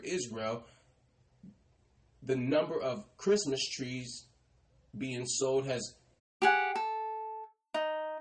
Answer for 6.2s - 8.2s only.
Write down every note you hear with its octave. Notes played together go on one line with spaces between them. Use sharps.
G4 G#4 F#5
A4
D#4